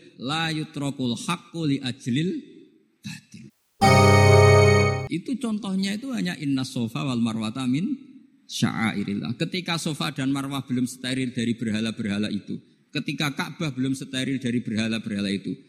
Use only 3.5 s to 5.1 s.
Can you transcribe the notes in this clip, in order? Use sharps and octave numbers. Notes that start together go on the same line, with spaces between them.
G2 C3 G4 G#4 D#5 C#7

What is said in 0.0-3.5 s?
la yutrokul haqqu li ajlil batil.